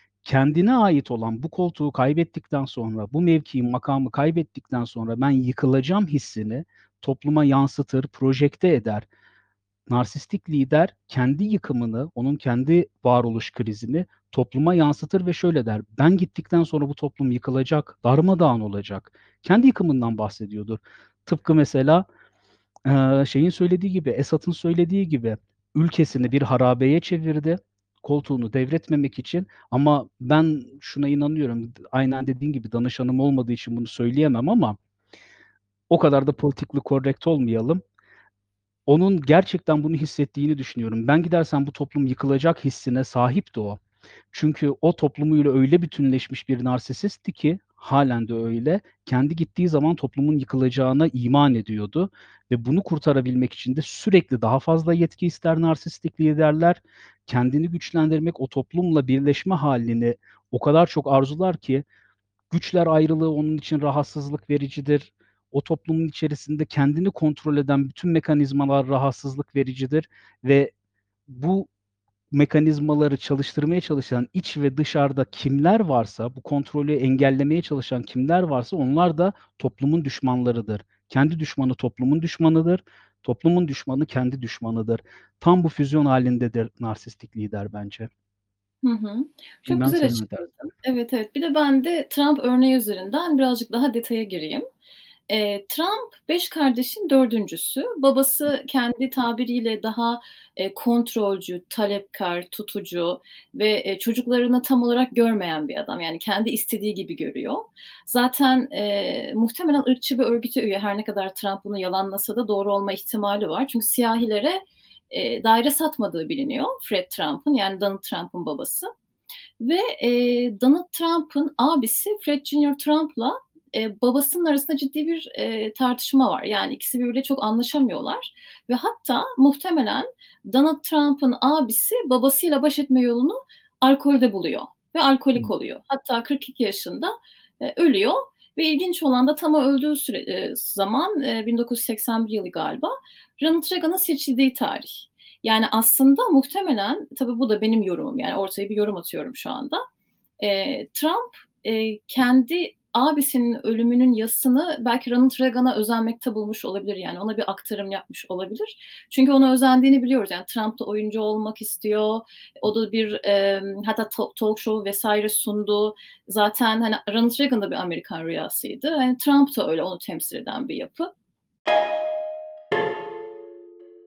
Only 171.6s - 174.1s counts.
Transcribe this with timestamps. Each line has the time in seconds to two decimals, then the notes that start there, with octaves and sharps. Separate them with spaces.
171.67 D#5 F5 G#5
172.72 F4 G#4 A4 C#5